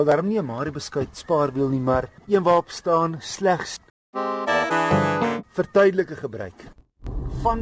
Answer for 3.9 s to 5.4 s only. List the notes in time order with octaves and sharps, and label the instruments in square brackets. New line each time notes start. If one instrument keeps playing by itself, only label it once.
[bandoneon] G#3 C4 G4
[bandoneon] E2 D5 A5 [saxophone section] A#3 E4
[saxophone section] E3 [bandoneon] D4 G#4 B4
[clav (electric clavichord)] G2 D3 F3
[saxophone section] F#2 A2 D3 [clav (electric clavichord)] A#3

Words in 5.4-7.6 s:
vir tydelike gebruik. Van